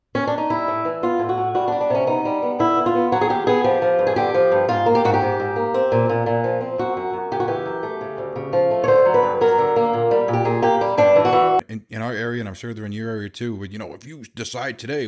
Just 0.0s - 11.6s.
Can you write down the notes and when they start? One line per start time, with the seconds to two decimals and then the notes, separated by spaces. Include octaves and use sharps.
0.15 C#4
0.27 D4
0.38 D#4
0.50 G3 E4
0.68 A2
0.85 E3
1.03 B3 F4
1.19 A2
1.29 F#4
1.38 A2
1.55 G3 F#4
1.68 D4
1.72 G3
1.81 D4
1.90 C3 C#4
2.07 B3 D#4
2.25 G3
2.42 B3
2.59 D3 E4
2.77 B3
2.86 F4
2.95 B3
3.12 F#3 F#4
3.21 G#4
3.29 D#2 G4
3.47 B3 G#4
3.64 F3 G4
3.82 F3
3.99 G2
4.07 G#4
4.16 D3 G4
4.34 F3
4.52 G2
4.69 G#2 F4
4.86 A#3
4.95 G4
5.05 G#2 F#4
5.14 G4
5.22 G#2
5.40 G#2
5.56 A#3
5.74 C4
5.92 A#2
6.09 A#2
6.26 A#2
6.44 F3
6.61 C4
6.78 F#2 F#4
6.97 F#2
7.13 F#2
7.32 C#3 G4
7.40 F#4
7.48 E3 G4
7.66 F#2
7.83 A3
8.01 C#3
8.18 D2
8.36 C#3
8.53 F3
8.71 A3
8.84 C#5
8.88 D3 C5
9.05 F#3
9.14 B4
9.23 G2
9.41 F#3 A#4
9.59 D3
9.76 A#3
9.93 A#2
10.11 G3
10.28 A#2
10.33 G4
10.45 A#2 G#4
10.62 A#3 G4
10.81 G3
10.98 G2 D4
11.16 E3
11.25 F#4
11.33 E3